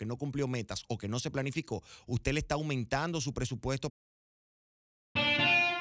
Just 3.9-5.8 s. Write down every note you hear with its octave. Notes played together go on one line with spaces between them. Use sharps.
D4
F4